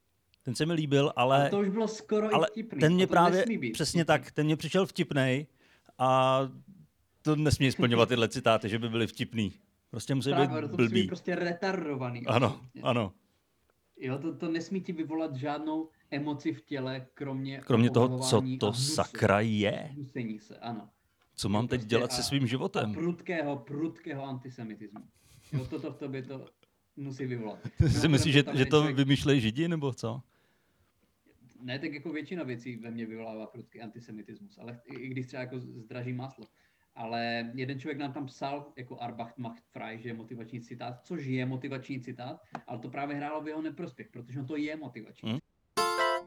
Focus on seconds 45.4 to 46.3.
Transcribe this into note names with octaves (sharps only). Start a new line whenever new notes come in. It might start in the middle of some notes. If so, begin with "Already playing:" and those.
F4 A4
C5 E5 B5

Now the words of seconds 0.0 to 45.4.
Ten se mi líbil, ale... A to už bylo skoro ale i vtipný. Ten mě právě, přesně tak, ten mě přišel vtipnej a to nesmí splňovat tyhle citáty, že by byly vtipný. Prostě musí právě, být to blbý. Být prostě retardovaný. Ano, absolutně. ano. Jo, to, to nesmí ti vyvolat žádnou emoci v těle, kromě Kromě toho, co to sakra je. Se, ano. Co mám teď prostě dělat a, se svým životem? A prudkého, prudkého antisemitismu. Jo, toto v tobě to musí vyvolat. Ty si myslíš, že, že to člověk... vymýšlejí židi, nebo co? Ne, tak jako většina věcí ve mně vyvolává prudký antisemitismus, ale i když třeba jako zdraží máslo. Ale jeden člověk nám tam psal jako Arbacht macht frei, že je motivační citát, což je motivační citát, ale to právě hrálo v jeho neprospěch, protože to je motivační hmm.